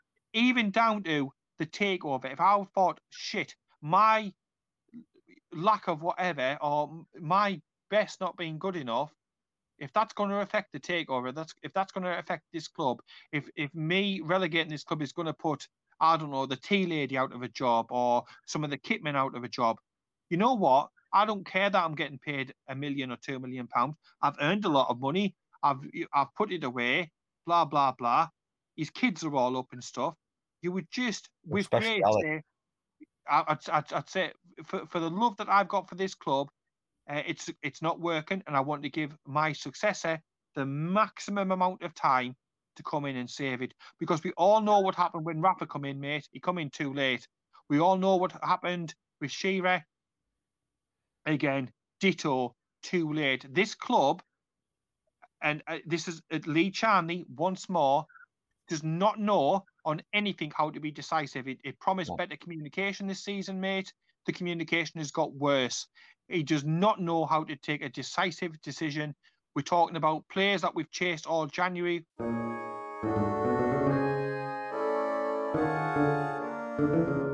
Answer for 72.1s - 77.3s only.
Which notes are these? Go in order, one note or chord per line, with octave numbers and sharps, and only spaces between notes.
A#2 D#4 G#4 C#5
A2 A3 D4 F#4 A4
G#2
B2
B2
C#3
C#3 G#4 C5 D#5 G#5
A3 C#4 E4 A4 D5
D#3 F4 G#4 C#5 F#5 A5
D3
A#3 D4 F4 A#4
D3
E3
C#3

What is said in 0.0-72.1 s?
even down to the takeover. If I thought, shit, my lack of whatever or my best not being good enough, if that's going to affect the takeover, that's if that's going to affect this club, if if me relegating this club is going to put I don't know the tea lady out of a job or some of the kitmen out of a job, you know what? I don't care that I'm getting paid a million or two million pounds. I've earned a lot of money. I've I've put it away. Blah blah blah. His kids are all up and stuff you would just with great I'd, I'd, I'd, say for, for the love that I've got for this club, uh, it's it's not working, and I want to give my successor the maximum amount of time to come in and save it because we all know what happened when Rafa come in, mate. He come in too late. We all know what happened with Shearer. Again, ditto, too late. This club, and uh, this is uh, Lee Charnley once more, does not know on anything how to be decisive. It, it promised yeah. better communication this season, mate. The communication has got worse. He does not know how to take a decisive decision. We're talking about players that we've chased all January.